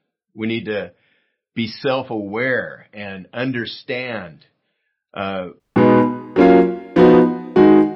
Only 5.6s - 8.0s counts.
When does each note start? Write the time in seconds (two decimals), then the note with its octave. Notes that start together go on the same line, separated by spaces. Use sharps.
5.76 B2 G#3 B3 D#4
6.36 F#3 A#3 C#4 F4
6.96 F3 B3 D#4 F#4
7.56 D#3 G#3 D#4 F#4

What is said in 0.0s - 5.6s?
We need to be self-aware and understand uh,